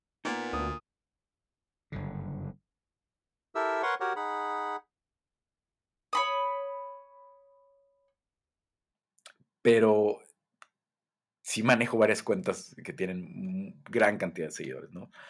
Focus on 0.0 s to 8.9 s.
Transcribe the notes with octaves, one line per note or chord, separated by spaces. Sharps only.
A#2 A#3 B3 D#4
D2 D#6
F#1 G2 D3
E4 G4 A4 A#4 E5 E6
A#4 B4 C#5 F#5 C6 C#6
F#4 G4 A#4 C#5 F#5
D#4 G#4 F#5 B5
C#5 B5 D#6